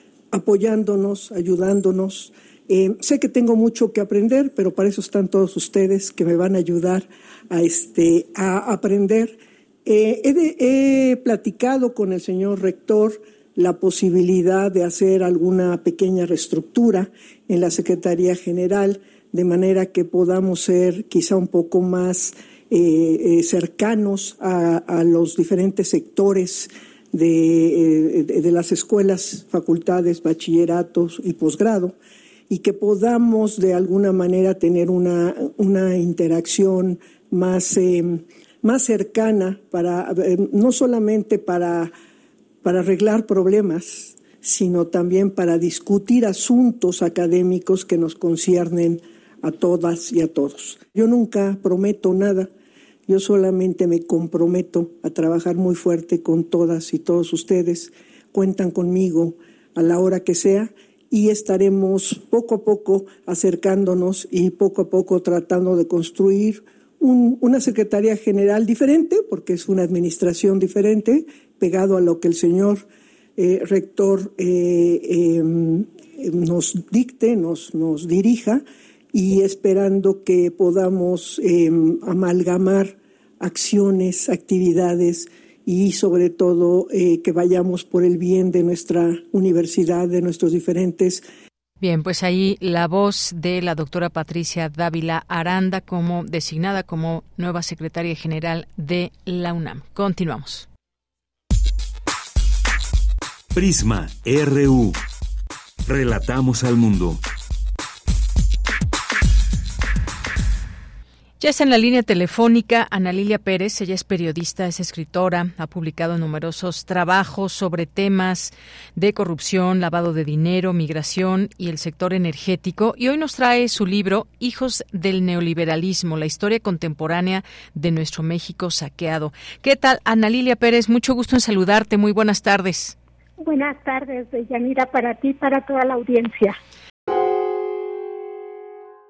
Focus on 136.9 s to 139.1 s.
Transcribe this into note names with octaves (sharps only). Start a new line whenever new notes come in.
F#4 G#4 C5 F#5 G5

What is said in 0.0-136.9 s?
apoyándonos, ayudándonos eh, sé que tengo mucho que aprender, pero para eso están todos ustedes que me van a ayudar a, este, a aprender. Eh, he, platicado con el señor rector la posibilidad de hacer alguna pequeña reestructura en la Secretaría General, de manera que podamos ser quizá un poco más eh, cercanos a, los diferentes sectores de, de las escuelas, facultades, bachilleratos y posgrado y que podamos de alguna manera tener una, una interacción más, eh, más cercana para, eh, no solamente para, para arreglar problemas, sino también para discutir asuntos académicos que nos conciernen a todas y a todos. Yo nunca prometo nada, yo solamente me comprometo a trabajar muy fuerte con todas y todos ustedes. Cuentan conmigo a la hora que sea y estaremos poco a poco acercándonos y poco a poco tratando de construir una Secretaría General diferente, porque es una administración diferente, pegado a lo que el señor eh, rector eh, em, nos dicte, nos, nos dirija, y esperando que podamos em, amalgamar acciones, actividades y sobre todo eh, que vayamos por el bien de nuestra universidad, de nuestros diferentes Bien, pues ahí la voz de la doctora Patricia Dávila Aranda como designada como nueva secretaria general de la UNAM. Continuamos. Prisma RU. Relatamos al mundo. Ya está en la línea telefónica Ana Lilia Pérez, ella es periodista, es escritora, ha publicado numerosos trabajos sobre temas de corrupción, lavado de dinero, migración y el sector energético y hoy nos trae su libro Hijos del neoliberalismo, la historia contemporánea de nuestro México saqueado. ¿Qué tal Ana Lilia Pérez? Mucho gusto en saludarte, muy buenas tardes. Buenas tardes, Yanira, para ti y para toda la audiencia.